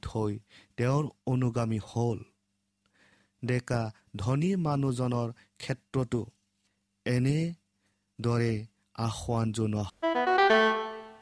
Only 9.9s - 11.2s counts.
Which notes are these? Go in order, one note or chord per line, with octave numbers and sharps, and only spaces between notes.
E4
B3
F#4
G4
A3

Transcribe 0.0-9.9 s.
থৈ তেওঁৰ অনুগামী হ'ল। ডেকা ধনী মানুহজনৰ ক্ষেত্ৰতো এনেদৰে আসোৱান জনোৱা